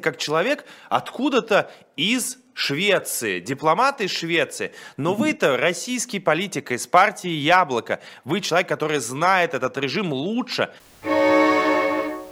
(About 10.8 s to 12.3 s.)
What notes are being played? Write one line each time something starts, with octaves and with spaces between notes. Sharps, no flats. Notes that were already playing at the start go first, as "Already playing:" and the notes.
D#4 F#4 A4 C#5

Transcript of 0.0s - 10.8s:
как человек откуда-то из Швеции, дипломаты из Швеции. Но вы-то российский политик из партии «Яблоко». Вы человек, который знает этот режим лучше,